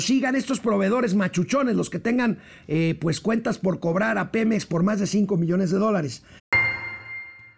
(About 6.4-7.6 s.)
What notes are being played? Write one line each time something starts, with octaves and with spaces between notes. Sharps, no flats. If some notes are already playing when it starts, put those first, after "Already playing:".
C7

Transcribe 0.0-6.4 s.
sigan estos proveedores machuchones, los que tengan eh, pues cuentas por cobrar a Pemex por más de 5 millones de dólares.